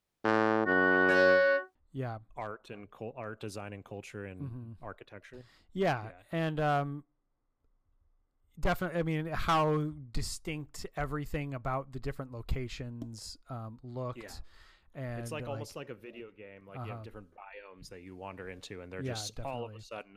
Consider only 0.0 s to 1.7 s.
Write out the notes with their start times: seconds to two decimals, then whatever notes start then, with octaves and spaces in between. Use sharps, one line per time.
0.25 A2
0.66 F#2 F#4
1.09 C#4 C#5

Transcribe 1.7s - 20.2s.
yeah, art and art design and culture and Mhm. architecture. yeah, Yeah. and um, definitely. I mean, how distinct everything about the different locations um, looked. And it's like, almost like a video game. Like you Uh-huh. have different biomes that you wander into, and they're Yeah, just all of a sudden